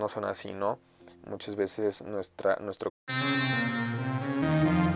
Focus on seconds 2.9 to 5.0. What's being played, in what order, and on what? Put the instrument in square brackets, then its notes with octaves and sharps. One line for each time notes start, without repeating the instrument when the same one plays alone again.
[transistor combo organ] C3 [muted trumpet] C4
[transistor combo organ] C#3
C3
A#2
C3
C#3
D#2 D#3
F2 F3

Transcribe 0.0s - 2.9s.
no son así, ¿no? Muchas veces nuestra, nuestro